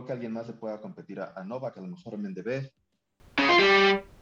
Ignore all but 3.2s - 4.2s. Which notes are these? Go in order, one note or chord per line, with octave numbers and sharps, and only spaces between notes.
C#3
F4
G3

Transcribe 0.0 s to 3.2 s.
que alguien más le pueda competir a, Novak, a lo mejor Mendebé.